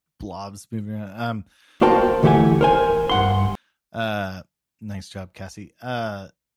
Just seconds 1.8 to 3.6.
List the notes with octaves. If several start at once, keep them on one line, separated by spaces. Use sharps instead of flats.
A#3 F#4 A#4 C5 G5 A5
D2 E3 A3 G4 F#5 G#5
A#4 C5 G#5
G2 F#5 C6